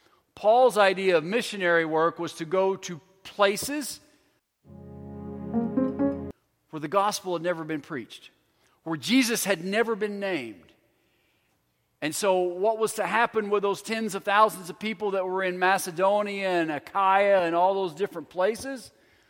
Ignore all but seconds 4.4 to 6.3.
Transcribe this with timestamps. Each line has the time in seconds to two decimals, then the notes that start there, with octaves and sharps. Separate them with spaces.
4.64 F2 C#3 F3 G#3
5.54 A#3
5.77 C4
5.99 C#4